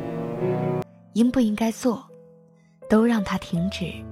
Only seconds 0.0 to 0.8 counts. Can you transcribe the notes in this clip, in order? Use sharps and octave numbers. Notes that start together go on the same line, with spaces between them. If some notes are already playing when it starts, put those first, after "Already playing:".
Already playing: A#2 C#3 E3
B2 D#3 F#3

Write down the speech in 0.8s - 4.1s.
应不应该做，都让它停止。